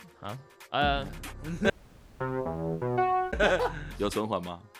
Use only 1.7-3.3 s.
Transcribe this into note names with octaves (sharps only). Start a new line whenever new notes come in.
C3
E2
B2
F#4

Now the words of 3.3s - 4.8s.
有存款吗？